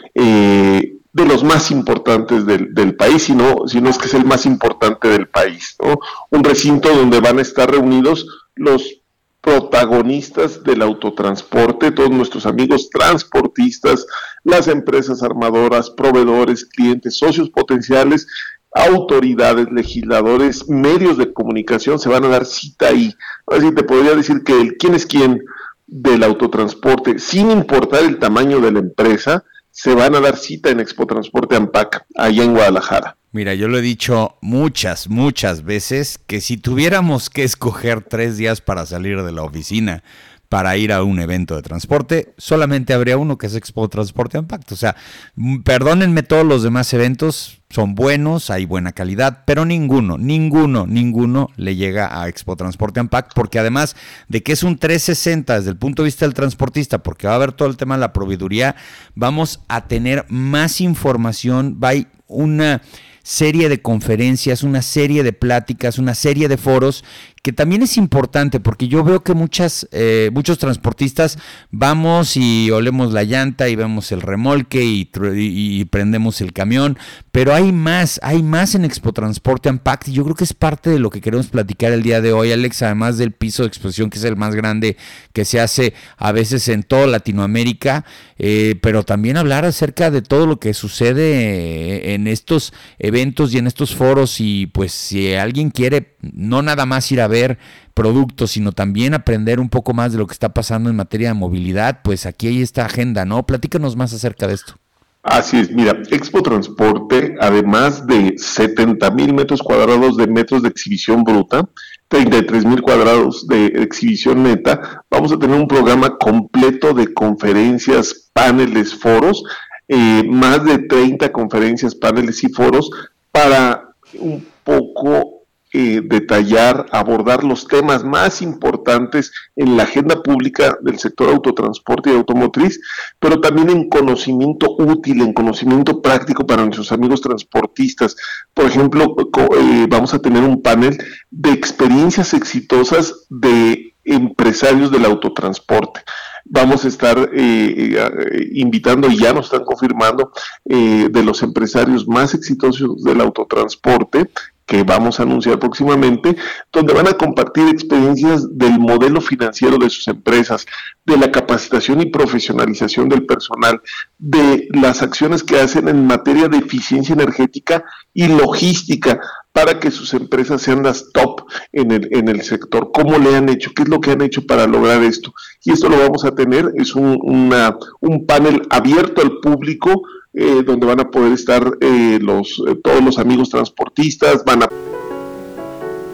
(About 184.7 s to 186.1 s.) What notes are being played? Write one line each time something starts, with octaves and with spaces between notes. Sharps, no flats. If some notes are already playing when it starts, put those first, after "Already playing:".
Already playing: C#3 F#4 A4
E3 A4
B4
F#4 A4
C#3 C#4
G3
C#3 C#4 E4
E3 F#4 A4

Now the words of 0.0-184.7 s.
eh, de los más importantes del, del país, si no, si no es que es el más importante del país, ¿no? Un recinto donde van a estar reunidos los protagonistas del autotransporte, todos nuestros amigos transportistas, las empresas armadoras, proveedores, clientes, socios potenciales, autoridades, legisladores, medios de comunicación se van a dar cita ahí. Así te podría decir que el quién es quién del autotransporte, sin importar el tamaño de la empresa, se van a dar cita en Expo Transporte AMPAC, allá en Guadalajara. Mira, yo lo he dicho muchas, muchas veces que si tuviéramos que escoger tres días para salir de la oficina para ir a un evento de transporte, solamente habría uno que es Expo Transporte Impact. O sea, perdónenme todos los demás eventos, son buenos, hay buena calidad, pero ninguno, ninguno, ninguno le llega a Expo Transporte Impact, porque además de que es un 360 desde el punto de vista del transportista, porque va a haber todo el tema de la proveeduría, vamos a tener más información, va a una serie de conferencias, una serie de pláticas, una serie de foros que también es importante porque yo veo que muchas, eh, muchos transportistas vamos y olemos la llanta y vemos el remolque y, prendemos el camión, pero hay más, hay más en Expo Transporte Impact y yo creo que es parte de lo que queremos platicar el día de hoy, Alex, además del piso de exposición que es el más grande que se hace a veces en toda Latinoamérica, eh, pero también hablar acerca de todo lo que sucede en estos eventos y en estos foros y pues si alguien quiere no nada más ir a ver productos, sino también aprender un poco más de lo que está pasando en materia de movilidad, pues aquí hay esta agenda, ¿no? Platícanos más acerca de esto. Así es, mira, Expo Transporte, además de 70 mil metros cuadrados de metros de exhibición bruta, 33 mil cuadrados de exhibición neta, vamos a tener un programa completo de conferencias, paneles, foros, eh, más de 30 conferencias, paneles y foros para un poco eh, detallar, abordar los temas más importantes en la agenda pública del sector autotransporte y automotriz, pero también en conocimiento útil, en conocimiento práctico para nuestros amigos transportistas. Por ejemplo, eh, vamos a tener un panel de experiencias exitosas de empresarios del autotransporte. Vamos a estar eh, invitando, y ya nos están confirmando, de los empresarios más exitosos del autotransporte que vamos a anunciar próximamente, donde van a compartir experiencias del modelo financiero de sus empresas, de la capacitación y profesionalización del personal, de las acciones que hacen en materia de eficiencia energética y logística para que sus empresas sean las top en el, en el sector. ¿Cómo le han hecho? ¿Qué es lo que han hecho para lograr esto? Y esto lo vamos a tener, es un, un panel abierto al público eh, donde van a poder estar eh, los, eh, todos los amigos transportistas, van a